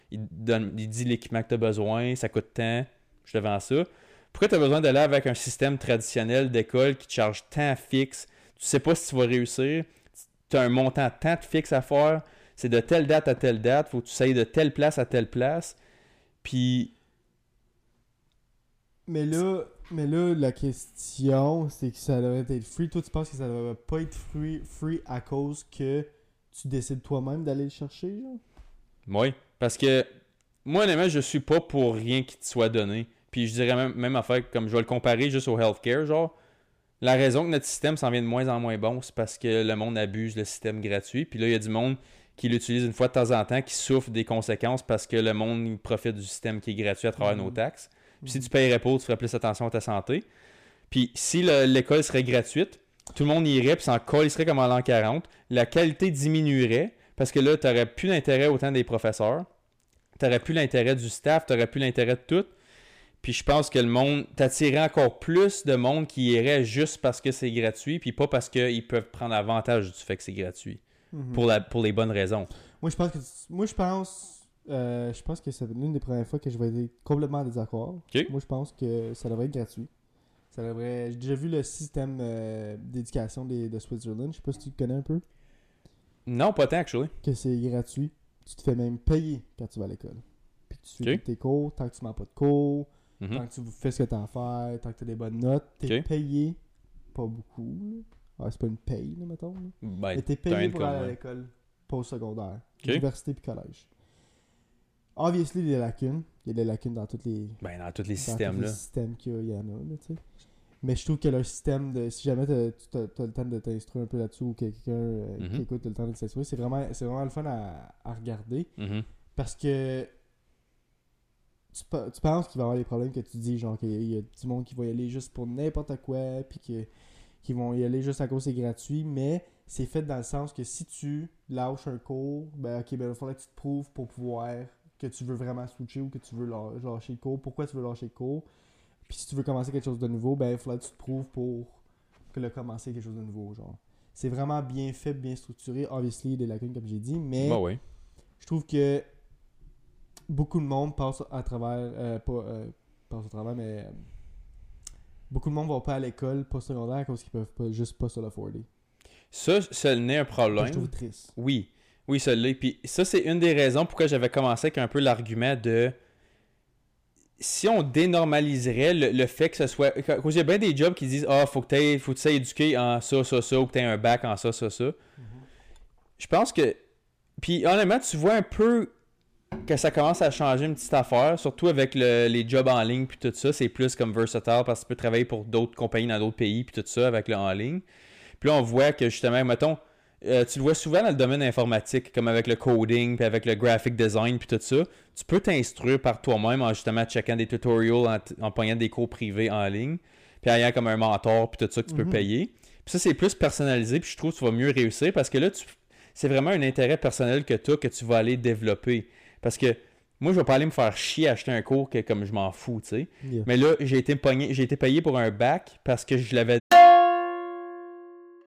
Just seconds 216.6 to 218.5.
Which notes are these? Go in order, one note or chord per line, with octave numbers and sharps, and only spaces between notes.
F4 C#5